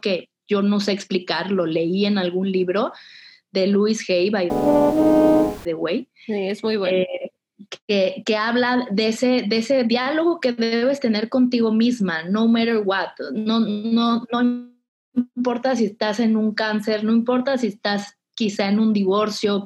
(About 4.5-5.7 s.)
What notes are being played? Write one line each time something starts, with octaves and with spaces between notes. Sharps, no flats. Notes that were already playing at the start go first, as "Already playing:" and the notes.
Already playing: D2 D3 G#3 B3
D4
F2 D3 G#3 B3 D#4